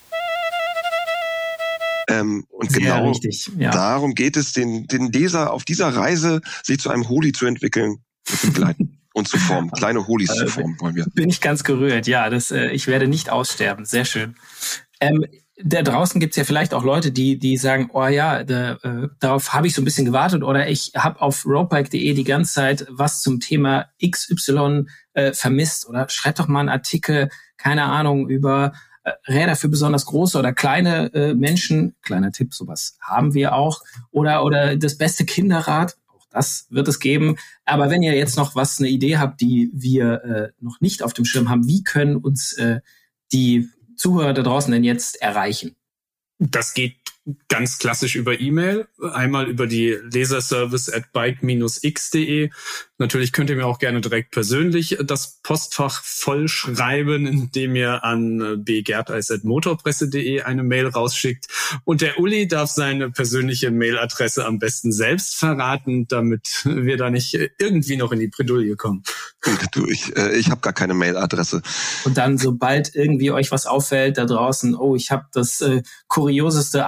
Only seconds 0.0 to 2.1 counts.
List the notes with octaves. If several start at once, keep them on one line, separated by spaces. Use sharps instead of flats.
E5
F5
E5
F5
E5
F5
E5
F5
E5
F5
E5
F5
E5
F5
E5
E5
E5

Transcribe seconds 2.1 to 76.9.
Ähm, und Sehr genau richtig, ja. darum geht es, den, den Leser auf dieser Reise, sich zu einem Holi zu entwickeln und zu begleiten. und zu formen, kleine Holis zu äh, formen wollen wir. Bin ich ganz gerührt, ja. Das, äh, ich werde nicht aussterben. Sehr schön. Ähm, da draußen gibt's ja vielleicht auch Leute, die, die sagen, oh ja, da, äh, darauf habe ich so ein bisschen gewartet oder ich habe auf roadbike.de die ganze Zeit was zum Thema XY äh, vermisst oder schreibt doch mal einen Artikel, keine Ahnung, über äh, Räder für besonders große oder kleine äh, Menschen. Kleiner Tipp, sowas haben wir auch. Oder, oder das beste Kinderrad. Auch das wird es geben. Aber wenn ihr jetzt noch was, eine Idee habt, die wir äh, noch nicht auf dem Schirm haben, wie können uns äh, die Zuhörer da draußen denn jetzt erreichen? Das geht ganz klassisch über E-Mail, einmal über die Leserservice at bike-x.de. Natürlich könnt ihr mir auch gerne direkt persönlich das Postfach vollschreiben, indem ihr an bgerteis.motorpresse.de eine Mail rausschickt. Und der Uli darf seine persönliche Mailadresse am besten selbst verraten, damit wir da nicht irgendwie noch in die Bredouille kommen. Du, ich, äh, ich habe gar keine Mailadresse. Und dann, sobald irgendwie euch was auffällt da draußen, oh, ich habe das äh, kurioseste